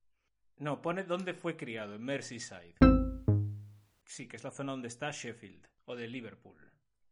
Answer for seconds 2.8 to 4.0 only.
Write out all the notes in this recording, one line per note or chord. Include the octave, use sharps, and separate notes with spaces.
G#1 E2 C4 C5 E6
G#2